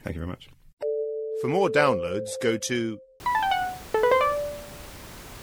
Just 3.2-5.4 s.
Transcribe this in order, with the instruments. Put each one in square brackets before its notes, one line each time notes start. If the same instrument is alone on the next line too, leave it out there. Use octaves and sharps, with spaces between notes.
[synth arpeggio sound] B5
A5
G5
F#5
A4
B4
C5
D5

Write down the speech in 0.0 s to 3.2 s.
Thank you very much. For more downloads, go to